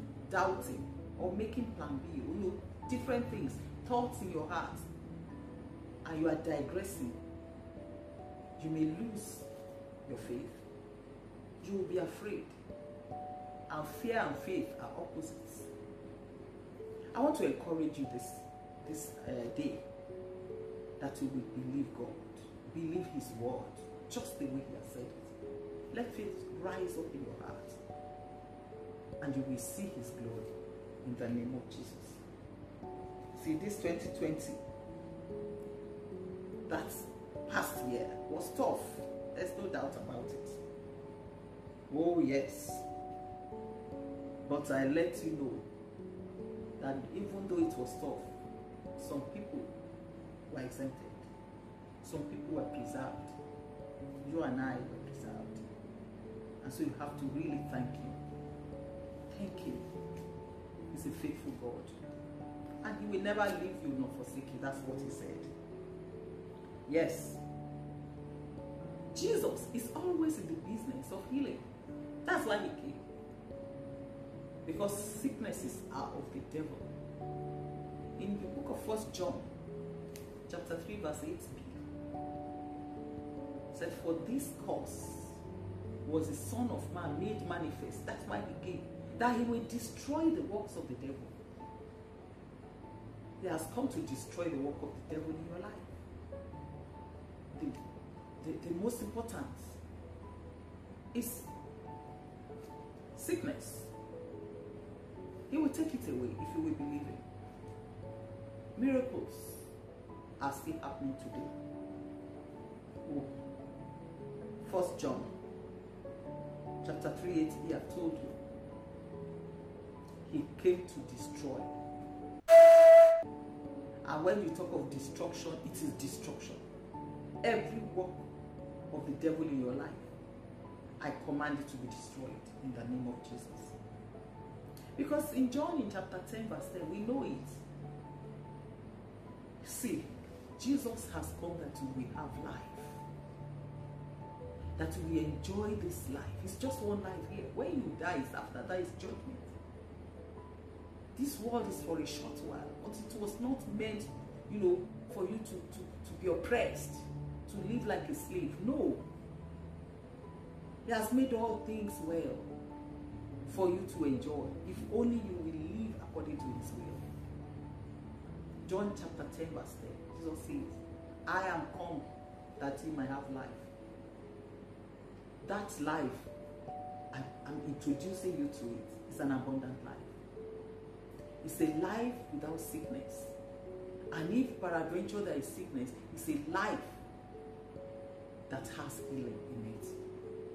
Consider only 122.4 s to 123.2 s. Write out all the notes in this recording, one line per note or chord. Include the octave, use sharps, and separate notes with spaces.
E5